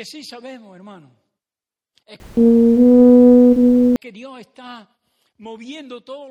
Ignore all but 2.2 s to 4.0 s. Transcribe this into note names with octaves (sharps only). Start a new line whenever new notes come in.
A#3
B3
B3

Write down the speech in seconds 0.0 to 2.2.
sí sabemos, hermano, es